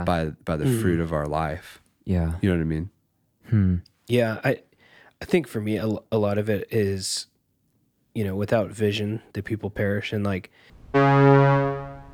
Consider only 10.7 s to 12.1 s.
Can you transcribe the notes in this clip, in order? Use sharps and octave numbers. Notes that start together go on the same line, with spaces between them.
C#3